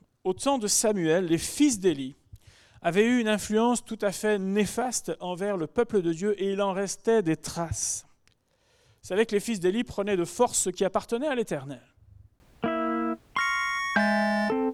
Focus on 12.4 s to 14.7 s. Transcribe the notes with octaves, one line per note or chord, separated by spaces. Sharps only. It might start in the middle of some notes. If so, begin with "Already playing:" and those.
A#3 E4 E5
C6 C#6 F6 A#6 C#7
G#3 E5 G#5 G6 A6
C4 A4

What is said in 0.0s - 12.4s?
au temps de Samuel, les fils d'Élie avaient eu une influence tout à fait néfaste envers le peuple de Dieu et il en restait des traces. Vous savez que les fils d'Élie prenaient de force ce qui appartenait à l'Éternel.